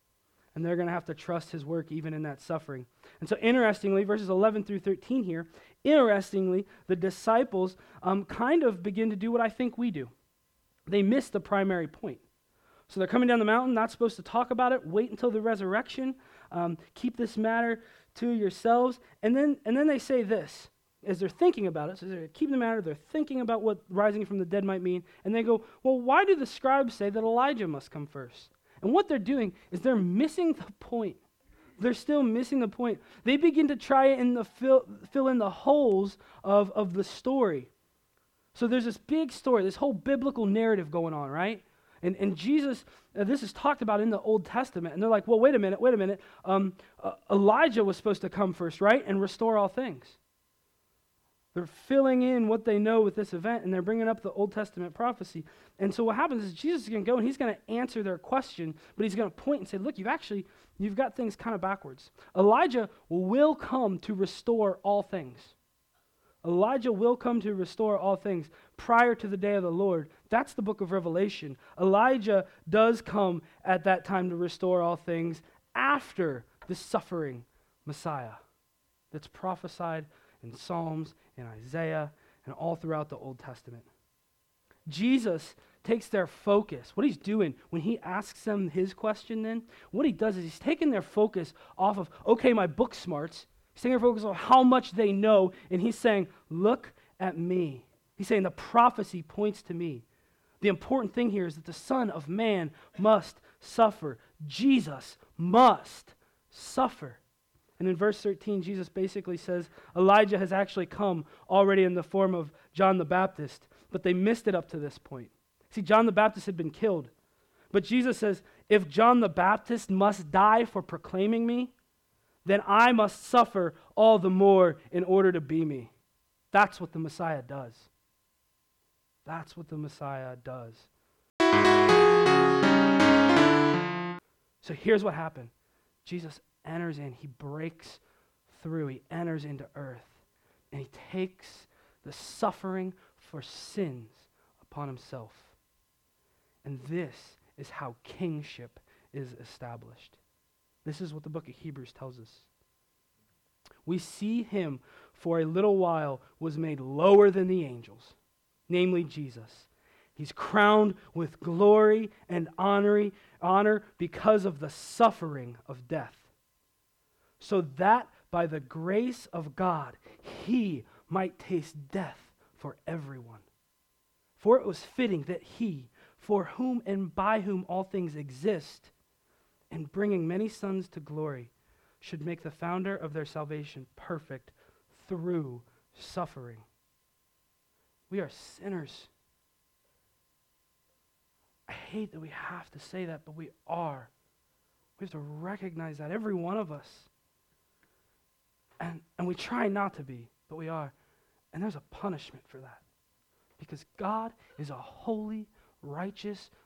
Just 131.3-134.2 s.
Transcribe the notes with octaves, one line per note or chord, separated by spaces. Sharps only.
E4 F#4
G#2
E4 F#4
F3 F#4 G#4
C#3 F#4 G#4
G3 C#4 D#4
G#2 C#4 D#4
F4
D3 D4 E4
F3